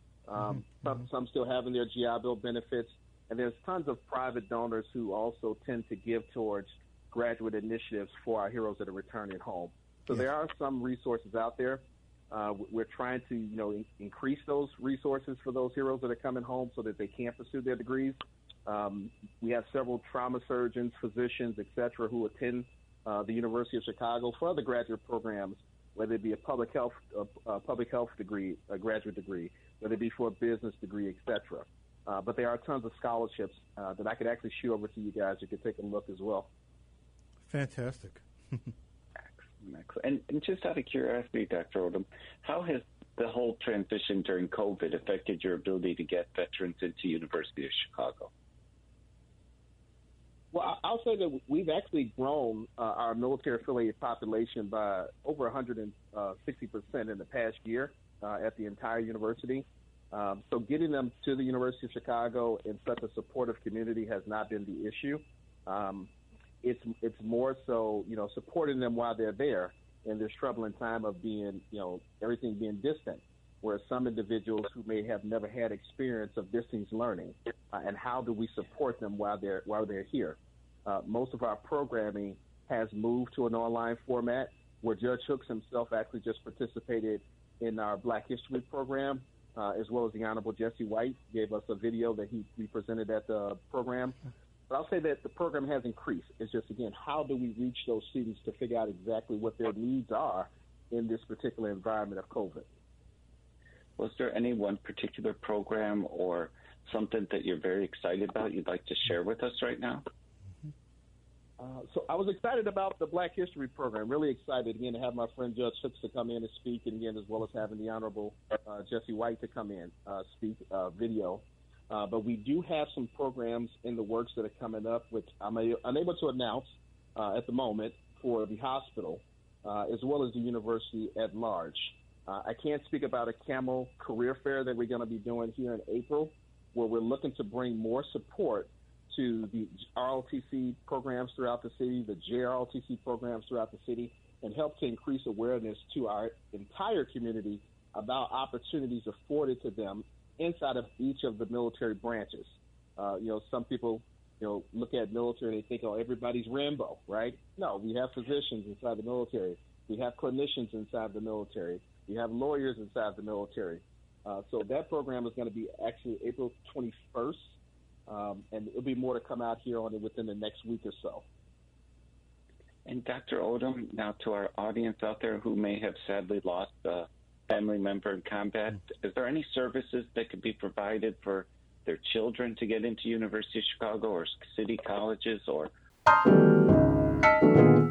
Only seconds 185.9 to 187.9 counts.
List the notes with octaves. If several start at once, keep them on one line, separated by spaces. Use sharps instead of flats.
A5 A#5 C6 D#6 F6 G6
D#3 E3 F#3 G3 A3 B3
G#1 C#2
D#5 A5 E6 F6 B6 C#7
E3 F#3 A3 D4
A#2 D3 D#3 B3 F4 G#4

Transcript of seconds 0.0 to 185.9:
Um, some, some still having their GI Bill benefits, and there's tons of private donors who also tend to give towards graduate initiatives for our heroes that are returning home. So Yes. there are some resources out there. Uh, we're trying to, you know, in- increase those resources for those heroes that are coming home so that they can pursue their degrees. Um, we have several trauma surgeons, physicians, et cetera, who attend uh, the University of Chicago for other graduate programs, whether it be a public health, public health degree, a graduate degree, whether it be for a business degree, et cetera. Uh, but there are tons of scholarships uh, that I could actually shoot over to you guys. You could take a look as well. Fantastic. Excellent. And, and just out of curiosity, Dr. Odom, how has the whole transition during COVID affected your ability to get veterans into University of Chicago? Well, I- I'll say that we've actually grown uh, our military affiliated population by over 160 percent in the past year uh, at the entire university. Um, so getting them to the University of Chicago in such a supportive community has not been the issue. Um, it's it's more so you know supporting them while they're there in this troubling time of being you know everything being distant. Whereas some individuals who may have never had experience of distance learning, uh, and how do we support them while they're while they're here? Uh, most of our programming has moved to an online format where Judge Hooks himself actually just participated in our Black History program, uh, as well as the Honorable Jesse White gave us a video that he, presented at the program. But I'll say that the program has increased. It's just, again, how do we reach those students to figure out exactly what their needs are in this particular environment of COVID? Was there any one particular program or something that you're very excited about you'd like to share with us right now? Uh, so I was excited about the Black History program. Really excited again to have my friend Judge Hooks to come in and speak, and again as well as having the Honorable uh, Jesse White to come in uh, speak uh, video. Uh, but we do have some programs in the works that are coming up, which I'm a, unable to announce uh, at the moment for the hospital, uh, as well as the university at large. Uh, I can't speak about a Camel career fair that we're going to be doing here in April, where we're looking to bring more support to the ROTC programs throughout the city, the JROTC programs throughout the city, and help to increase awareness to our entire community about opportunities afforded to them inside of each of the military branches. Uh, you know, some people, you know, look at military and they think, oh, everybody's Rambo, right? No, we have physicians inside the military. We have clinicians inside the military. We have lawyers inside the military. Uh, so that program is going to be actually April 21st, um, and there'll be more to come out here on it within the next week or so. And Dr. Odom, now to our audience out there who may have sadly lost a family member in combat, mm-hmm. is there any services that could be provided for their children to get into University of Chicago or city colleges or